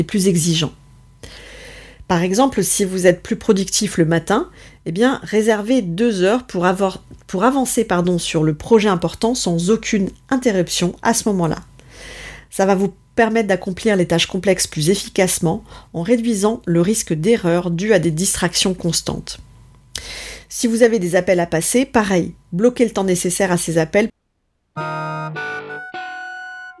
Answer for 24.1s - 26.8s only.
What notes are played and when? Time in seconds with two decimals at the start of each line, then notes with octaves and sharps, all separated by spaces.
24.77 D#3 D#4 F4 F5 D#6
25.36 D3 A4 B4 F#5 D6
25.69 F#5
25.94 F4 F#5 F#6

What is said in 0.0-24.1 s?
plus exigeants. Par exemple, si vous êtes plus productif le matin, eh réservez deux heures pour, avancer sur le projet important sans aucune interruption à ce moment-là. Ça va vous permettre d'accomplir les tâches complexes plus efficacement en réduisant le risque d'erreur dû à des distractions constantes. Si vous avez des appels à passer, pareil, bloquez le temps nécessaire à ces appels